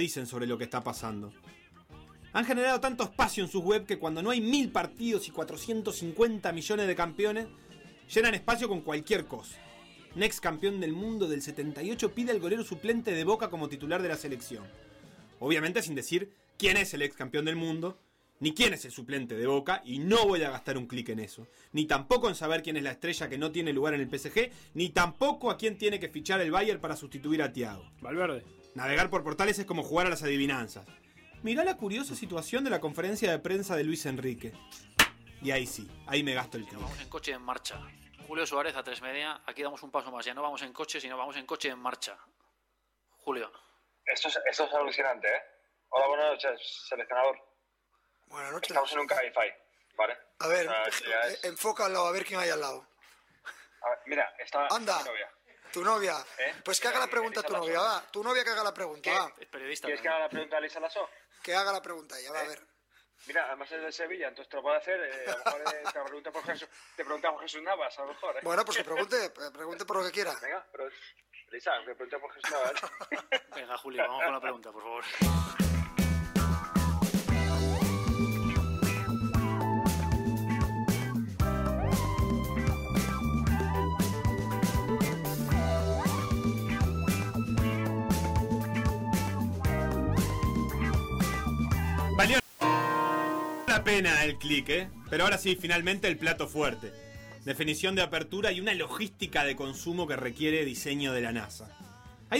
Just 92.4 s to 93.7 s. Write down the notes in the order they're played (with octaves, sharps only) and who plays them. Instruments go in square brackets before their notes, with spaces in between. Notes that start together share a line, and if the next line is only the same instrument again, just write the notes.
[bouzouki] B2 D4 A#4 [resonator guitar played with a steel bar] D#3 F3 F4 [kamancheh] D#4 [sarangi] C6